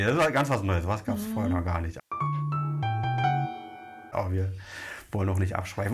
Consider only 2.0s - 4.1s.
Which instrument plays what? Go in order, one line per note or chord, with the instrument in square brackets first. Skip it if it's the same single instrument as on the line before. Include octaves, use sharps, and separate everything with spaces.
[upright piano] D6
[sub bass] D3 [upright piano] C#6
[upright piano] E6
[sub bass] A2 [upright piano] G5
[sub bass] B2 [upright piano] G5
[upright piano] G5
[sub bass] C#3 [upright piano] F#5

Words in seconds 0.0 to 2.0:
Das ist ganz was Neues, was gab es mhm. vorher noch gar nicht.